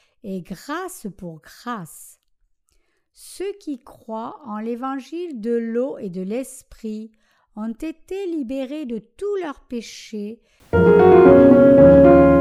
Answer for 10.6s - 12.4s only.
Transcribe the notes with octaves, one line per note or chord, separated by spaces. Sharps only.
F#2 F3 G#3 A#4
G#4
F#4
F4
C#2 B2 G#3 C#4
C#4
D#2 C#3 F3 C#4
F4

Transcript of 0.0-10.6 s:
et grâce pour grâce. Ceux qui croient en l'évangile de l'eau et de l'esprit ont été libérés de tous leurs péchés